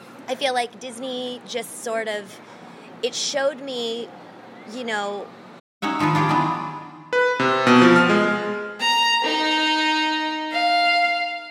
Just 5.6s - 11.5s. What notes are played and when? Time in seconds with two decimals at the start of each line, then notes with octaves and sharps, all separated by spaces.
5.82 C#4 D#4 C#5 E5 F#5
5.99 D#3 F3 D#4 F4 B4
6.15 D4 F4 G4 G#4
6.29 D#3 E3 F#3 G#3 B3 D4
7.13 B4
7.40 C3
7.67 B2
7.82 F3
7.96 F6
8.10 G#3
8.80 A#5
9.24 D#4
10.52 F5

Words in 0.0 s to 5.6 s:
I feel like Disney just sort of it showed me, you know,